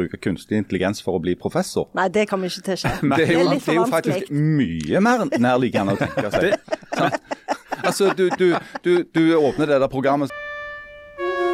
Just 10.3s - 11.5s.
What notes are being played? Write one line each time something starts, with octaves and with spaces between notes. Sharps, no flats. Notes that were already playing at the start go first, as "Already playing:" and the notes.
Already playing: D5
F4 C#5
F#4
F4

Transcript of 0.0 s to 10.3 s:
bruke kunstig intelligens for å bli professor? Nei, det kommer ikke til å skje. Det er jo, litt det er jo faktisk mye mer nærliggende å tenke seg. Altså, du, du, du, du åpner det der programmet